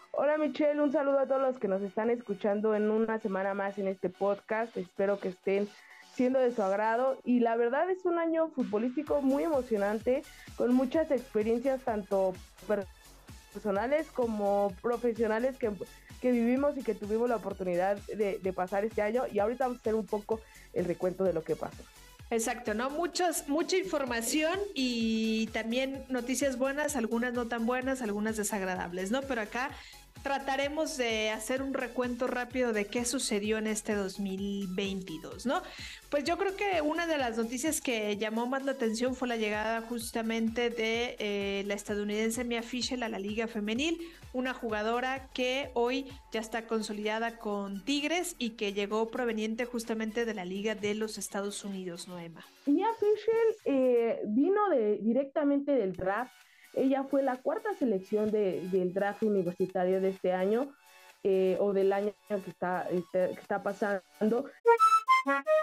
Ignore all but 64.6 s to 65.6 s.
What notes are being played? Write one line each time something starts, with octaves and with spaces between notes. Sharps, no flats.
A#4
E6
C6
C#4
D#5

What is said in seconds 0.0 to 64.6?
Hola Michelle, un saludo a todos los que nos están escuchando en una semana más en este podcast. Espero que estén siendo de su agrado y la verdad es un año futbolístico muy emocionante con muchas experiencias tanto personales como profesionales que, que vivimos y que tuvimos la oportunidad de, de pasar este año y ahorita vamos a hacer un poco el recuento de lo que pasó. Exacto, ¿no? Muchas, mucha información y también noticias buenas, algunas no tan buenas, algunas desagradables, ¿no? Pero acá trataremos de hacer un recuento rápido de qué sucedió en este 2022, ¿no? Pues yo creo que una de las noticias que llamó más la atención fue la llegada justamente de eh, la estadounidense Mia Fischel a la Liga Femenil, una jugadora que hoy ya está consolidada con Tigres y que llegó proveniente justamente de la Liga de los Estados Unidos, Noema. Mia Fischel eh, vino de, directamente del draft ella fue la cuarta selección del draft universitario de este año eh, o del año que está, este, que está pasando